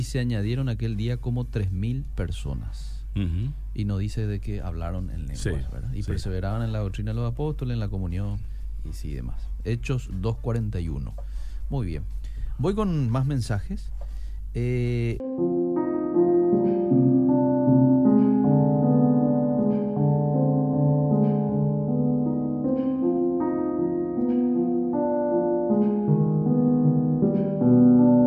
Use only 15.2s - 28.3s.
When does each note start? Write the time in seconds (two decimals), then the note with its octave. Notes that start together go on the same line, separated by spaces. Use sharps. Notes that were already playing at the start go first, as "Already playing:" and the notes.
Already playing: C4
15.38 F3
15.76 D#4
16.14 F3
16.52 G3
16.91 C3
17.29 D4
17.67 C3
18.05 G#3
18.44 D3
18.82 B3
19.20 D4
19.58 G#3
19.96 D3
20.34 C4
20.73 D3
21.11 G#3
21.49 D3
21.88 B3
22.25 D#4
22.64 C4
23.02 F3
23.40 D#4
23.78 F3
24.17 B3
24.55 F3
24.93 D4
25.31 F3
25.70 G#3
26.08 D#3
26.46 B3
26.84 D#3
27.22 G3
27.61 B2
27.99 D4